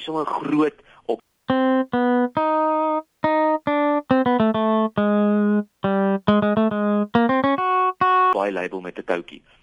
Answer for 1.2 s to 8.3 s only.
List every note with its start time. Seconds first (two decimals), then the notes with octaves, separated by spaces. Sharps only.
1.50 C4
1.93 B3
2.37 D#4
3.24 D#4
3.67 D4
4.11 C4
4.26 B3
4.40 A3
4.54 A3
4.98 G#3
5.84 G3
6.28 G#3
6.42 G#3
6.57 A3
6.71 G#3
7.15 A#3
7.29 C4
7.44 C#4
7.58 F#4
8.01 F#4